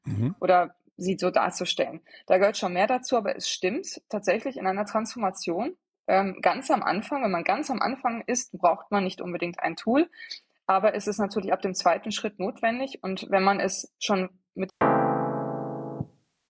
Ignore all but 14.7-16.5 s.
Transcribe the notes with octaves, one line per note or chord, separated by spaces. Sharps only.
C#3 E3 G#3 A3 C4 G4